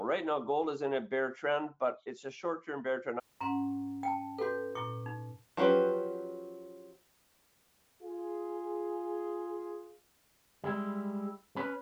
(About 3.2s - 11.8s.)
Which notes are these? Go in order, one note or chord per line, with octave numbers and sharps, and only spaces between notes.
G#2 C#4 F#5 A#5
G5 A5
F#4 A4 B4 G6
A#2 E4 C#6
D#4
F3 F#3 C#4 G4 B4
F4 G#4
G3 G#3 E4
C#4 B4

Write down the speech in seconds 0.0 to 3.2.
Right now, gold is in a bear trend, but it's a short-term bear trend.